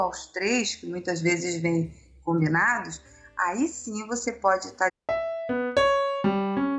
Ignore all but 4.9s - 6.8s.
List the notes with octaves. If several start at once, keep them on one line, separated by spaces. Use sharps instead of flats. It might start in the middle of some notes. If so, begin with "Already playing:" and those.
E5
B3
C#5
G3
C#4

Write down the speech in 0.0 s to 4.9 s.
aos três, que muitas vezes vêm combinados, aí sim você pode estar